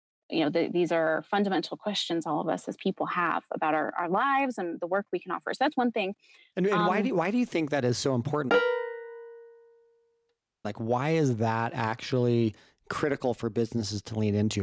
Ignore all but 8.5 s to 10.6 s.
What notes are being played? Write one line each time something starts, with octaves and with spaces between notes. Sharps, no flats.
A#4 B4